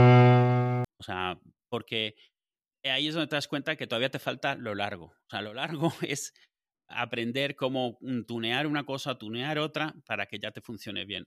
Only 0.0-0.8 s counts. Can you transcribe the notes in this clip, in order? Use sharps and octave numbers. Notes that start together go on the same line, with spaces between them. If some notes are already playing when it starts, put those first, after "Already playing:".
Already playing: B2